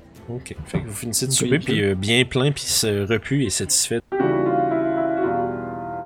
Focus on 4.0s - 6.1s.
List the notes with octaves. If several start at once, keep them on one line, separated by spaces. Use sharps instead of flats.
G4
D#2 C#3 E3 G3 F#4
F4
E4
E4
F#4
E2 B2 G3 F4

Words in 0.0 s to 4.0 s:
ok. Fait que vous finissez de souper puis euh, bien plein puis se repu et satisfait